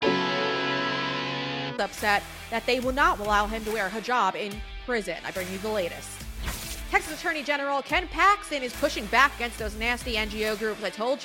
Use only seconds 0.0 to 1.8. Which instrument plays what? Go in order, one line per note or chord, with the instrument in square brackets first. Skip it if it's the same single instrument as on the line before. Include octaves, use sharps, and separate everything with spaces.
[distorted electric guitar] C#3 F4 [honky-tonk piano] F#3 C#4 A4 [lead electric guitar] B3 [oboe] E4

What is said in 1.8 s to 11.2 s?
upset that they will not allow him to wear a hijab in prison. I bring you the latest. Texas Attorney General Ken Paxton is pushing back against those nasty NGO groups I told